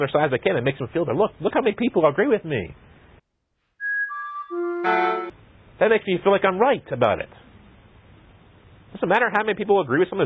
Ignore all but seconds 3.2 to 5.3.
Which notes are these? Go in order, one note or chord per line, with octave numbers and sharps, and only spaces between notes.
G#6
D6
F4
F#3 A3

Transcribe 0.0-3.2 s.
their side as they can, it makes them feel that look, look how many people agree with me.